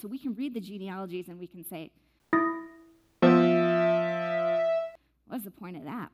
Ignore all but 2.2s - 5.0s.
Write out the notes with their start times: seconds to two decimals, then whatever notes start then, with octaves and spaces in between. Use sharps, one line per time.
2.33 E4 D#6 A#6
3.22 F3 B3 C5 E5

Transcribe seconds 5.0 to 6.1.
what's the point of that?